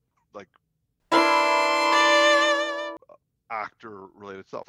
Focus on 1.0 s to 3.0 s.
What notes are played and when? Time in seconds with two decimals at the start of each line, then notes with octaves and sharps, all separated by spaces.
1.12 D4 E4 A#4 B4 C6
1.92 D5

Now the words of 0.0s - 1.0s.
like